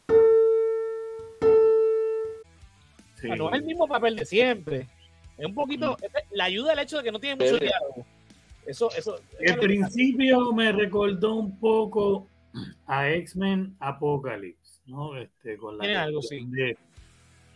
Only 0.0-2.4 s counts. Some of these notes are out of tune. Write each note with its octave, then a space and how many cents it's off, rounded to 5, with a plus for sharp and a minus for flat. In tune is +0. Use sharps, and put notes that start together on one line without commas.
A4 +30
A4 +10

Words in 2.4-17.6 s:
O Sí. sea, no es el mismo papel de siempre. Es un poquito, la ayuda el hecho de que no tiene mucho diálogo. Eso, eso. Al principio me recordó un poco a X-Men Apocalypse, ¿no? Este, con la Tiene algo, de-